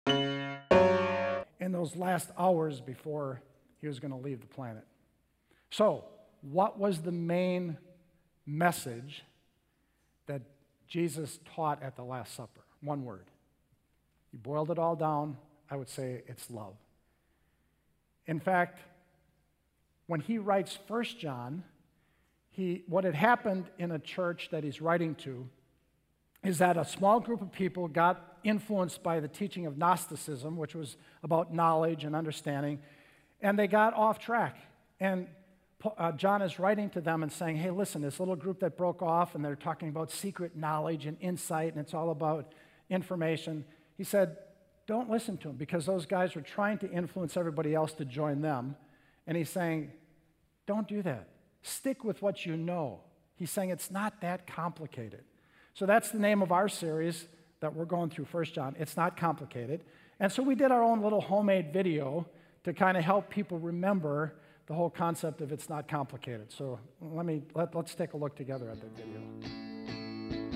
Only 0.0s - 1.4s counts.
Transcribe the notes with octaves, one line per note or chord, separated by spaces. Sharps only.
C#3 F#7
G2 F#3 C#5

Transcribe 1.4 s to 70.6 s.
in those last hours before he was going to leave the planet. So, what was the main message Jesus taught at the Last Supper? One word you boiled it all down, I would say it's love. In fact, when he writes First John, he, what had happened in a church that he's writing to is that a small group of people got influenced by the teaching of Gnosticism, which was about knowledge and understanding, and they got off track. And uh, John is writing to them and saying, Hey, listen, this little group that broke off and they're talking about secret knowledge and insight, and it's all about information. He said, Don't listen to them because those guys are trying to influence everybody else to join them. And he's saying, Don't do that. Stick with what you know. He's saying it's not that complicated. So that's the name of our series. that we're going through First John. It's not complicated. And so we did our own little homemade video to kind of help people remember the whole concept of it's not complicated. So let me let, let's take a look together at that video.